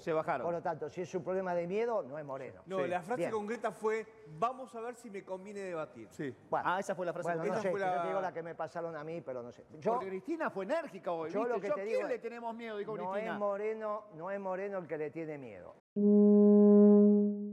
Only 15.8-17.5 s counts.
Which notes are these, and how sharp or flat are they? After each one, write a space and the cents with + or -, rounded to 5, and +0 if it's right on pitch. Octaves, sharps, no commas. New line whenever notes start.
G#3 -10